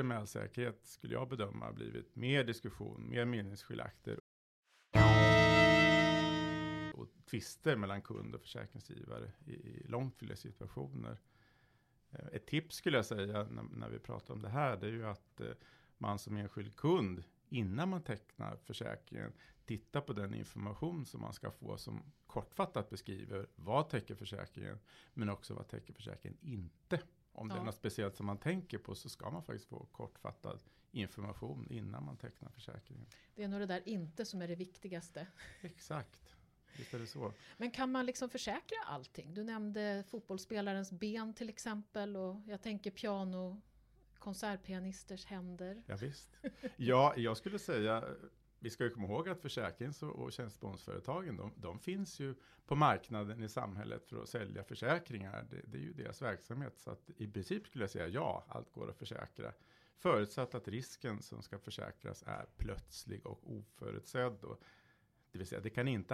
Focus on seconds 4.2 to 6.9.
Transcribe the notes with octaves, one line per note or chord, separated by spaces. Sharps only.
D#2 A2 E3 D#4 E5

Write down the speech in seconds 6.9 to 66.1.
och tvister mellan kund och försäkringsgivare i, i långt fler situationer. Eh, ett tips skulle jag säga när, när, vi pratar om det här, det är ju att eh, man som enskild kund innan man tecknar försäkringen tittar på den information som man ska få som kortfattat beskriver vad täcker försäkringen, men också vad täcker försäkringen inte. Om ja. det är något speciellt som man tänker på så ska man faktiskt få kortfattad information innan man tecknar försäkringen. Det är nog det där inte som är det viktigaste. Exakt. Visst är det så. Men kan man liksom försäkra allting? Du nämnde fotbollsspelarens ben till exempel och jag tänker piano konsertpianisters händer. Ja, visst. Ja, jag skulle säga vi ska ju komma ihåg att försäkrings och tjänstebostadsföretagen, de, de, finns ju på marknaden i samhället för att sälja försäkringar. Det, det, är ju deras verksamhet. Så att i princip skulle jag säga ja, allt går att försäkra. Förutsatt att risken som ska försäkras är plötslig och oförutsedd. Och, det vill säga, det kan inte